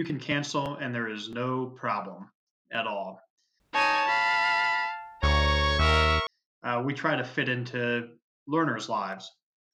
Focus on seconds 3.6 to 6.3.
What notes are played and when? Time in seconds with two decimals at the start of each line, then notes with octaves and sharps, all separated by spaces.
3.74 D#4 C#5 G#5 A5
4.08 F5 B5
5.23 D2 C#5 A#5 C#6
5.79 D#2 A#4 E5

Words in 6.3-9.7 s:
Uh, we try to fit into learners' lives.